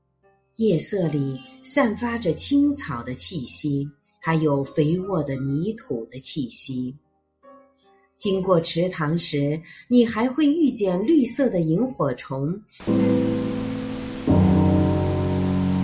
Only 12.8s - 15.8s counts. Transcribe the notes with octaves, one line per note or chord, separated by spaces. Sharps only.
A2 E3 G3 C4
F#1 F#2 D#3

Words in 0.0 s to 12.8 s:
夜色里散发着青草的气息，还有肥沃的泥土的气息。经过池塘时，你还会遇见绿色的萤火虫，